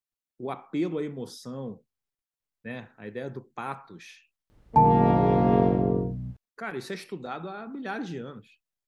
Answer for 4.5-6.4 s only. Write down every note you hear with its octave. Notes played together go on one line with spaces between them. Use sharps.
F#1 B1 G#2 D#3 A#3 A5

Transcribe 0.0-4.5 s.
o apelo à emoção, né? A ideia do patos.